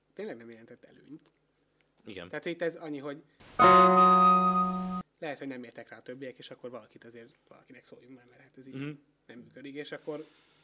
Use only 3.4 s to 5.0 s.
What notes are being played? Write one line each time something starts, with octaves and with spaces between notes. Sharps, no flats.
F#3 F4 F#5 D#6
D#6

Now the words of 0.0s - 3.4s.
tényleg nem jelentett előnyt. Igen. Tehát itt ez annyi, hogy